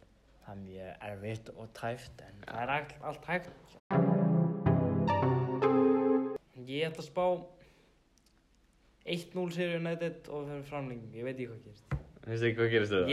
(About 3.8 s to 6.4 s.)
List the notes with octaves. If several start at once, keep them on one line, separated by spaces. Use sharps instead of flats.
C#3 E3 F3 G3
G2 C3 E3 G#3
D5 A5 A#5
C3 F#4
C4 G#4 A4